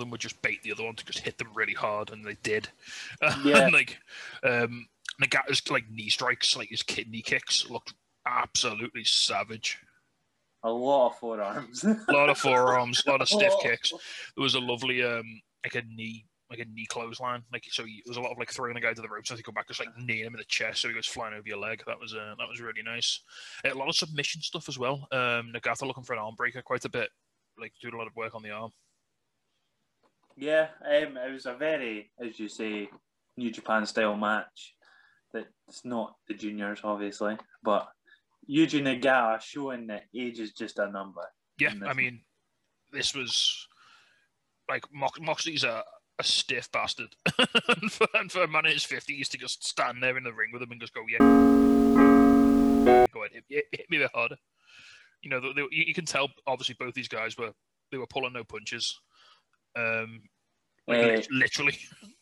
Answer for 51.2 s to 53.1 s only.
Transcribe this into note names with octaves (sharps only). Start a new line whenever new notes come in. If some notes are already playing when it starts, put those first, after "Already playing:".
Already playing: A#3 C#4 G#4
A#3 C#4 G#4
F#4 B4 D#5 F#5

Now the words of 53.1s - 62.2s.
go ahead, hit, hit, hit me a bit harder." You know, they, they- you you can tell obviously both these guys were they were pulling no punches, um, like, Uh, literally.